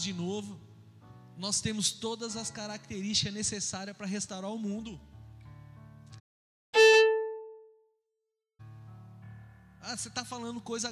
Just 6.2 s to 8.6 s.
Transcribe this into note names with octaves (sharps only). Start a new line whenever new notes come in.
A4